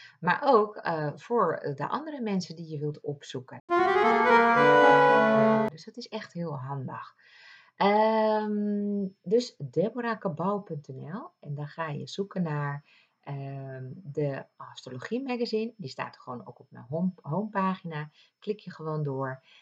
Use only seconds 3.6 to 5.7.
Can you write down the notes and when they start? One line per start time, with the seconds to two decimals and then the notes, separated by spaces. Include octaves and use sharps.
3.70 F4
3.78 F#4
3.86 G4
3.95 G#4
4.03 A#3 A4
4.25 B4
4.29 A#3 A#4
4.56 D3 B4
4.82 C#4
5.09 A3
5.34 C#3